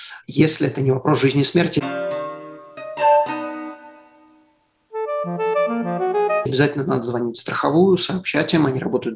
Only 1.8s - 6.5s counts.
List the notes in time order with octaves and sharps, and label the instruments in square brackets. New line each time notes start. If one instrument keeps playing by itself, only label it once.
[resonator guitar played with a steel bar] F3 G3 C#4 F5
D#3
D#5
C5 D5 A5 A#5
B3 D#4
[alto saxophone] A4
D5
F3
A4
D5
A#3
F3
F#4
G#4
D#5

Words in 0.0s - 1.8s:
если это не вопрос жизни и смерти,